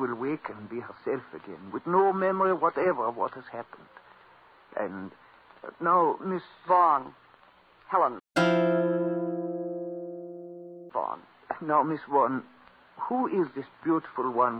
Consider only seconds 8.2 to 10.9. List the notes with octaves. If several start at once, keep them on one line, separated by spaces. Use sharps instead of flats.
F3 E4 F5 G5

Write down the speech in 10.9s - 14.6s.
Vaughn. now, Miss Vaughan, who is this beautiful one